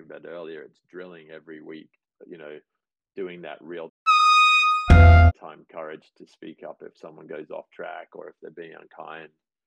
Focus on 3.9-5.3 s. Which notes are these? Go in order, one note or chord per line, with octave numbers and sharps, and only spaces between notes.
D#6
E2 F5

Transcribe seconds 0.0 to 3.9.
about earlier. It's drilling every week. You know, doing that real